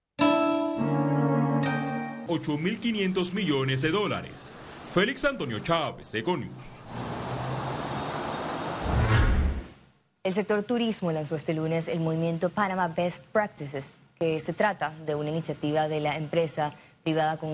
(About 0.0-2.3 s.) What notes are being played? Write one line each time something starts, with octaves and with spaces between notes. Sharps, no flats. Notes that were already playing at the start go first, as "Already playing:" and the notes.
D4 E4
D3 A#3 C#4
D#5 G5